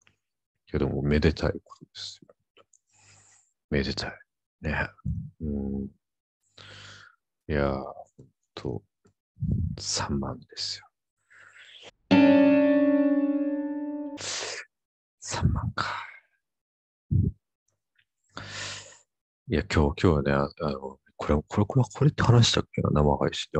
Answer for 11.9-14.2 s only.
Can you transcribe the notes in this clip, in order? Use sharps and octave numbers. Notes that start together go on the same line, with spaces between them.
C#4 D4